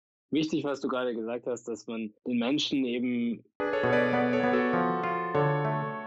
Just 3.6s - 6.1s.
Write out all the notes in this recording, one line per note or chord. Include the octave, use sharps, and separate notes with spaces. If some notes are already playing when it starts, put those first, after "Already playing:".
Already playing: D4 G#4 B4
A4 C#5
B2
C#5
B4 D5
B3 B4 D5
A4 C#5
B3 B4
F#4 A4
F3
F4
D3 A4 C#5
A3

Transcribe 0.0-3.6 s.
wichtig, was du gerade gesagt hast, dass man den Menschen eben